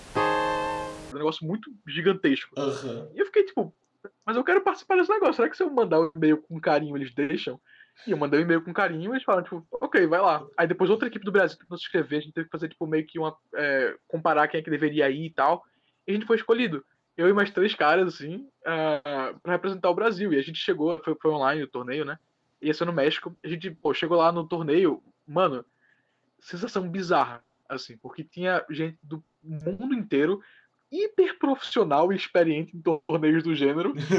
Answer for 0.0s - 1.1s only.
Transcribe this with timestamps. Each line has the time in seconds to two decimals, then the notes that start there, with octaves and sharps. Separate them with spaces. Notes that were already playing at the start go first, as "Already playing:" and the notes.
0.15 D#3 G#4 C5 C#5 A5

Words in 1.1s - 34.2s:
É um negócio muito gigantesco. Uhum. E eu fiquei tipo, mas eu quero participar desse negócio. Será que se eu mandar um e-mail com carinho, eles deixam? E eu mandei um e-mail com carinho e eles falaram, tipo, ok, vai lá. Aí depois outra equipe do Brasil tentou se inscrever, a gente teve que fazer, tipo, meio que uma. É, comparar quem é que deveria ir e tal. E a gente foi escolhido eu e mais três caras, assim, uh, pra representar o Brasil. E a gente chegou, foi, foi online o torneio, né? Ia ser no México. A gente, pô, chegou lá no torneio, mano, sensação bizarra, assim, porque tinha gente do mundo inteiro hiper profissional e experiente em torneios do gênero,